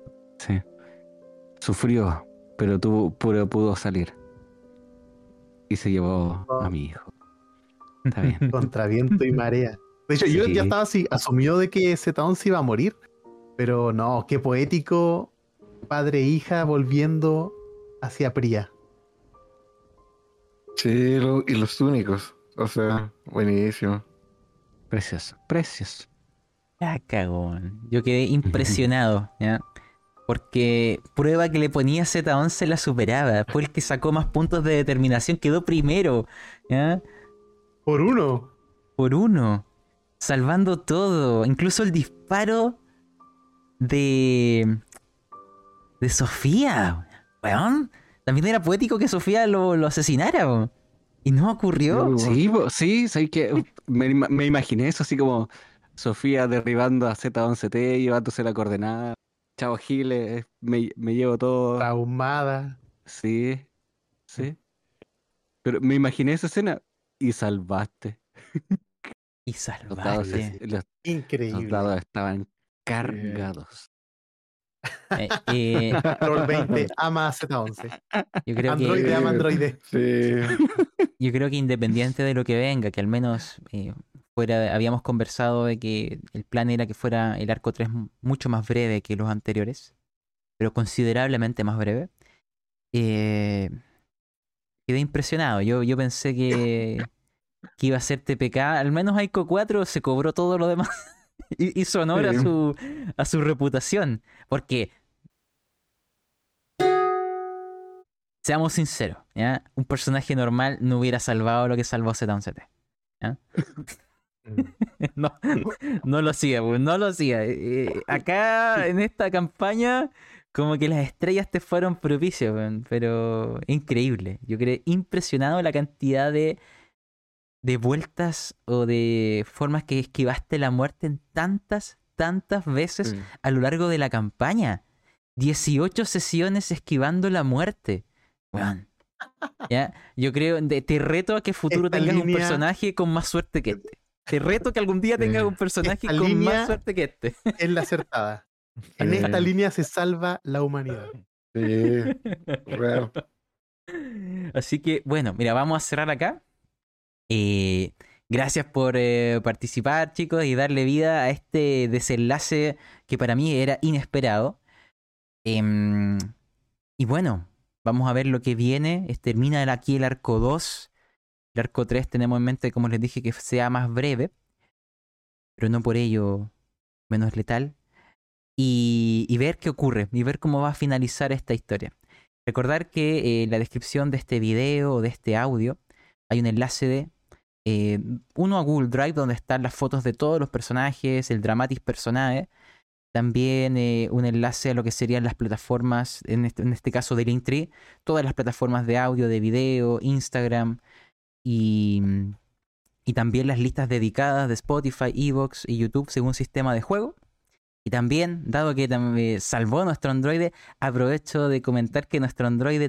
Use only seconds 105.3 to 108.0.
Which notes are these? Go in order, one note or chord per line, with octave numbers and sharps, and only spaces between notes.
F#4 G#4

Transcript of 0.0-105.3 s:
sí. Sufrió, pero tuvo, pero pudo salir. Y se llevó a mi hijo. Está bien. Contra viento y marea. De hecho, yo ya estaba así, asumió de que Z se iba a morir. Pero no, qué poético. Padre e hija volviendo hacia Priya. Sí, lo- y los únicos. O sea, buenísimo. Precioso, precioso. Ah, cagón. Yo quedé impresionado, ¿ya? Porque prueba que le ponía Z11 la superaba. Fue el que sacó más puntos de determinación. Quedó primero, ¿ya? Por uno. Por uno. Salvando todo. Incluso el disparo de. de Sofía. Weón. También era poético que Sofía lo, lo asesinara, weón. Y no ocurrió. Sí, bo- sí, sé que me, me imaginé eso así como Sofía derribando a Z11T, llevándose la coordenada. Chao Giles, me, me llevo todo. Traumada. Sí, sí. Pero me imaginé esa escena y salvaste. Y Los dados, salvaste. los- los Increíble. dados estaban cargados. Eh, eh, Roll 20 ama a Z11. yo creo que. Androide ama Androide. Sí. Yo creo que independiente de lo que venga, que al menos eh, fuera, habíamos conversado de que el plan era que fuera el arco 3 mu- mucho más breve que los anteriores, pero considerablemente más breve. Eh, quedé impresionado. Yo, yo pensé que, que iba a ser TPK. Al menos Aiko 4 se cobró todo lo demás. Y- Hizo honor a su, a su reputación. Porque,